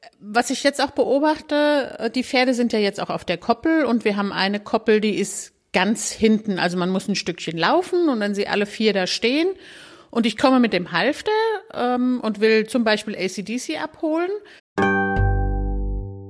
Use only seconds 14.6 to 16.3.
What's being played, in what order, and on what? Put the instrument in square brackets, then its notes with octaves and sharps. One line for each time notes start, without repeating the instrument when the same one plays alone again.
[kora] G2 G5
[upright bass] G1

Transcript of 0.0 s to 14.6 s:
was ich jetzt auch beobachte, die Pferde sind ja jetzt auch auf der Koppel und wir haben eine Koppel, die ist ganz hinten. Also man muss ein Stückchen laufen und dann sie alle vier da stehen. Und ich komme mit dem Halfter ähm, und will zum Beispiel ACDC abholen.